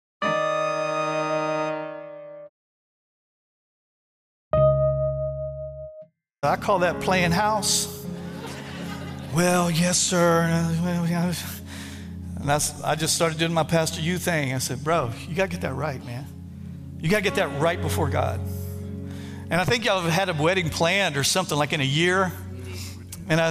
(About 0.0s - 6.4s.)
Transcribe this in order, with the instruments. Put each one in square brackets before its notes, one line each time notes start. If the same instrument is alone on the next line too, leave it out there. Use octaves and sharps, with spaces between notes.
[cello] D#3 [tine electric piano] D5 [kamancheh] D#5 [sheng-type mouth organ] D#6
[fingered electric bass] C#2 C#3 [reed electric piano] D#5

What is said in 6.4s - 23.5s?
I call that playing house. well, yes, sir. And I just started doing my Pastor You thing. I said, Bro, you got to get that right, man. You got to get that right before God. And I think y'all have had a wedding planned or something like in a year. And I